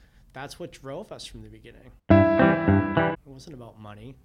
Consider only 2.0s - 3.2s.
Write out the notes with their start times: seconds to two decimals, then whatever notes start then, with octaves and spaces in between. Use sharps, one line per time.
2.10 G2 E4 E5
2.39 E3 G3 C4
2.68 G2
2.97 E3 G3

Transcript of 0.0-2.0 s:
that's what drove us from the beginning.